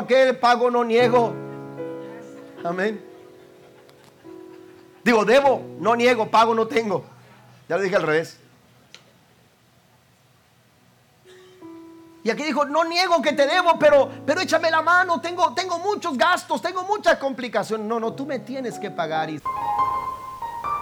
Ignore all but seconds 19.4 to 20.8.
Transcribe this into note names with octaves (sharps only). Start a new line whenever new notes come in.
C6
G#5
A#5
C6
C6
A#5
D6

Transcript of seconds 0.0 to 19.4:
aquel, pago no niego. Amén. Digo, debo, no niego, pago, no tengo. Ya lo dije al revés. Y aquí dijo, no niego que te debo, pero, pero échame la mano, tengo, tengo muchos gastos, tengo muchas complicaciones. No, no, tú me tienes que pagar. Y